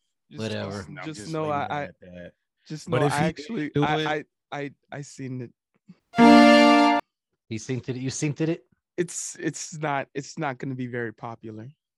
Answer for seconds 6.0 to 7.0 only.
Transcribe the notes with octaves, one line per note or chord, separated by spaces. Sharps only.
A#3 D4 D5 F5